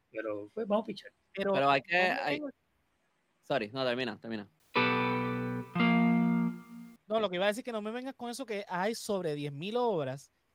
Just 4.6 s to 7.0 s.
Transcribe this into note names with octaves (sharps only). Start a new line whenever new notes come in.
B1 B3 G4 A4 B4
F3 A#3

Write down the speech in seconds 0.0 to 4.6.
Pero pues, vamos a pichar. Pero, hay que. Hay... Sorry, no, termina, termina.